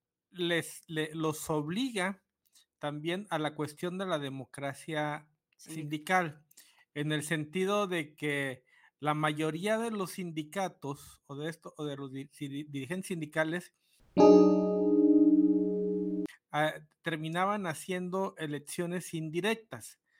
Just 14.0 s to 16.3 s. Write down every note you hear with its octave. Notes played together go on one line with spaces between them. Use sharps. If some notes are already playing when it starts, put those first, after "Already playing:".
F#3 D4 D#4 G#4